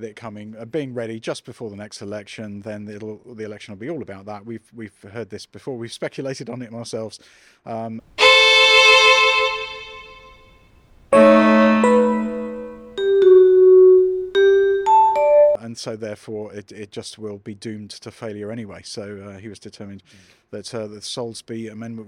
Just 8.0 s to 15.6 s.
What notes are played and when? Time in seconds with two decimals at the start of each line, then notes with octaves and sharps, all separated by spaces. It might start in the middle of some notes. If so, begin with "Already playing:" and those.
8.18 A4 C5
11.13 A3 D#4 C#5
11.84 B4
12.98 G4
13.22 F#4
14.35 G4
14.86 A5
15.16 D5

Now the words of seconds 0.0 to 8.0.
it coming, uh, being ready just before the next election. Then the election will be all about that. We've we've heard this before. We've speculated on it ourselves, um,